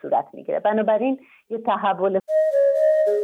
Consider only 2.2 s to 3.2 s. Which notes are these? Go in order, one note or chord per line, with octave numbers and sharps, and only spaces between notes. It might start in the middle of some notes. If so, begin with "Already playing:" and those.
D#5
C#5
D#5
G#4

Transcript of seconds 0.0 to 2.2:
صورت می‌گیره. بنابراین یه تحول